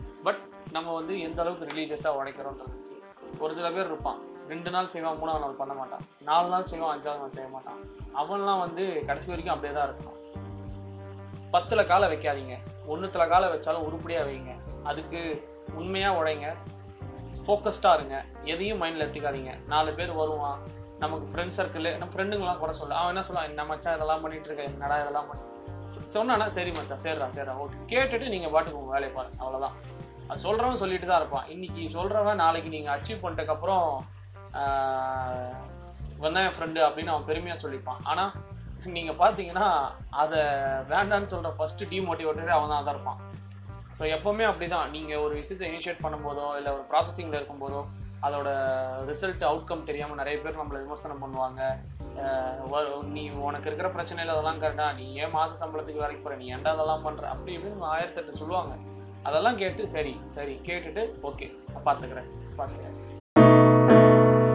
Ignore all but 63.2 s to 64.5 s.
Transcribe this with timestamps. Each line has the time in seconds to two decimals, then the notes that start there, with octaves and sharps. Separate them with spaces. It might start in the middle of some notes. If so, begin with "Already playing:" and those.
63.36 B2 A3 D#4
63.88 B2 A3 D#4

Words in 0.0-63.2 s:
பட் நம்ம வந்து எந்த அளவுக்கு ரிலீஜியஸாக உடைக்கிறோன்றது. ஒரு சில பேர் இருப்பான் ரெண்டு நாள் செய்வான் மூணாவது நாள் பண்ண மாட்டான். நாலு நாள் செய்வான் அஞ்சாவது நாள் செய்ய மாட்டான். அவன்லாம் வந்து கடைசி வரைக்கும் அப்படியே தான் இருக்கான் பத்துல காலை வைக்காதீங்க. ஒன்றுத்துல காலை வச்சாலும் உருப்படியாக வைங்க. அதுக்கு உண்மையாக உழைங்க ஃபோக்கஸ்டாக இருங்க. எதையும் மைண்டில் எடுத்துக்காதீங்க. நாலு பேர் வருவான். நமக்கு ஃப்ரெண்ட் சர்க்கிள் நம்ம ஃப்ரெண்டுங்களாம் கூட சொல்ல. அவன் என்ன சொல்லுவான்? என்ன மச்சான் இதெல்லாம் பண்ணிட்டு இருக்கேன் என்னடா இதெல்லாம் பண்ணி? சொன்னானா சரி மச்சான் சேர்றா சேர்றா. ஓகே. கேட்டுட்டு நீங்கள் பாட்டுக்கு உங்கள் வேலையை பாருங்க. அவ்வளோதான் அது சொல்கிறவன் சொல்லிட்டு தான் இருப்பான். இன்னைக்கு சொல்கிறவன் நாளைக்கு நீங்கள் அச்சீவ் பண்ணிட்டதுக்கப்புறம் வந்தான் என் ஃப்ரெண்டு அப்படின்னு அவன் பெருமையாக சொல்லிப்பான். ஆனால் நீங்கள் பார்த்தீங்கன்னா அதை வேண்டான்னு சொல்கிற ஃபஸ்ட்டு டிமோட்டிவேட்டரே அவன் தான் இருப்பான். ஸோ எப்போவுமே அப்படிதான். நீங்க நீங்கள் ஒரு விஷயத்தை இனிஷியேட் பண்ணும்போதோ இல்லை ஒரு ப்ராசஸிங்கில் இருக்கும்போதோ அதோட ரிசல்ட் அவுட்கம் தெரியாமல் நிறைய பேர் நம்மளை விமர்சனம் பண்ணுவாங்க. நீ உனக்கு இருக்கிற பிரச்சனையில் அதெல்லாம் கரெக்டா நீ ஏன் மாத சம்பளத்துக்கு வேலைக்கு போற? நீ ஏன்டா அதெல்லாம் பண்ணுற அப்படி இப்படின்னு ஆயிரத்தெட்டு சொல்லுவாங்க. அதெல்லாம் கேட்டு சரி சரி கேட்டுட்டு ஓகே பார்த்துக்கிறேன் பார்த்துக்கிறேன்